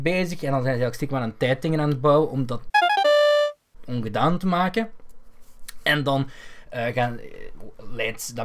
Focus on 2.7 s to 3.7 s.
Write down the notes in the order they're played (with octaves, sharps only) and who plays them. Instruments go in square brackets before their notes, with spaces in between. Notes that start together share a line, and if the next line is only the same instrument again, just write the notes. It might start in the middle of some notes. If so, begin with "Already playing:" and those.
[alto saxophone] G#5
F5
G#5
G5
D5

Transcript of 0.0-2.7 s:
bezig. En dan zijn ze eigenlijk stiekem aan een tijddingen aan het bouwen om dat